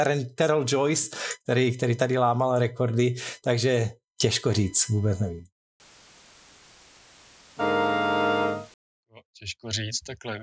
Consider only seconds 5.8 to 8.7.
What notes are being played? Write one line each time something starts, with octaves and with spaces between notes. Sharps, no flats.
G#2 D3 A#3 A#4 D#5 F5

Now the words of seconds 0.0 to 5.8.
Terrell Joyce, který, který tady lámal rekordy, takže těžko říct, vůbec nevím.